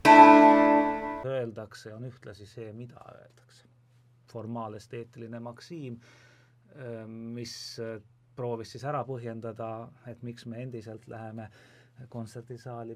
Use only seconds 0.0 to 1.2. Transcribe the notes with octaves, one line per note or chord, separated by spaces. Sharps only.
A3 D4 E4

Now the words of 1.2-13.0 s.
öeldakse, on ühtlasi see, mida öeldakse. formaalesteetiline maksiim, mis proovis siis ära põhjendada, et miks me endiselt läheme kontserdisaali